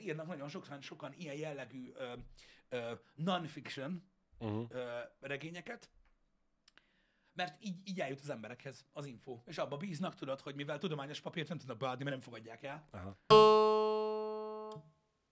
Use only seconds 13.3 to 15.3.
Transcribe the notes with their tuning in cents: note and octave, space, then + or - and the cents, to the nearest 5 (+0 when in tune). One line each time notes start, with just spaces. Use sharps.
A3 -40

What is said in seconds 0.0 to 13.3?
írnak nagyon sokan, sokan ilyen jellegű ö, ö, non-fiction Uh-huh. ö, regényeket, mert így, így eljut az emberekhez az info. És abba bíznak, tudod, hogy mivel tudományos papírt nem tudnak beadni, mert nem fogadják el, Aha.